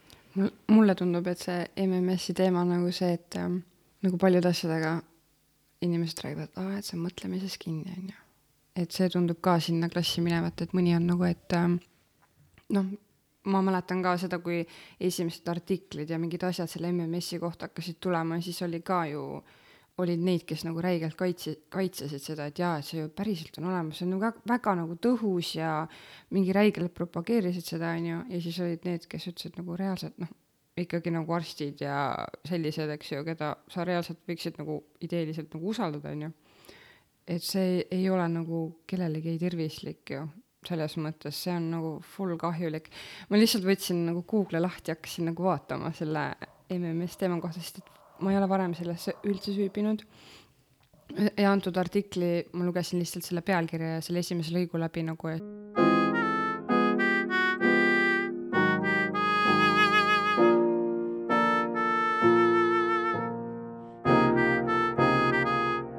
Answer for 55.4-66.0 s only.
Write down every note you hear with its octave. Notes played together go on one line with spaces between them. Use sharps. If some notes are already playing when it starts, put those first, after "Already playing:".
Already playing: G#3
E3 G#3 C4 F4 G#4
A#4
A4
F3 G#3 B3 G#4
G4
F#4
F3 G#3 B3 G4
G#2 D#3 F#3 F#4
G4
G#4
G#2 D#3 F#3
F3 A#3 D4 F4
F3 A#3 D4 F4 A4
A4
A#2 F3 A#3
A#2 F3 A#3
C#2 C3 F3 A#3 D#4 G#4
G4
A4
C#2 C3 F3 A#3 D#4 G#4
G4
G#4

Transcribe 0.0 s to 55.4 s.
mul, mulle tundub, et see MMS-i teema on nagu see, et ähm, nagu paljude asjadega inimesed räägivad, et aa, et see on mõtlemises kinni, on ju. et see tundub ka sinna klassi minevat, et mõni on nagu, et ähm, noh, ma mäletan ka seda, kui esimesed artiklid ja mingid asjad selle MMS-i kohta hakkasid tulema, siis oli ka ju, olid neid, kes nagu räigelt kaitse, kaitsesid seda, et jaa, et see ju päriselt on olemas, see on nagu väga, väga nagu tõhus ja mingi räigelt propageerisid seda, on ju, ja siis olid need, kes ütlesid nagu reaalselt noh, ikkagi nagu arstid ja sellised, eks ju, keda sa reaalselt võiksid nagu ideeliselt nagu usaldada, on ju. et see ei ole nagu kellelegi tervislik ju, selles mõttes see on nagu full kahjulik. ma lihtsalt võtsin nagu Google'i lahti, hakkasin nagu vaatama selle MMS teema kohta, sest et ma ei ole varem sellesse üldse süübinud ja antud artikli ma lugesin lihtsalt selle pealkirja ja selle esimese lõigu läbi nagu ja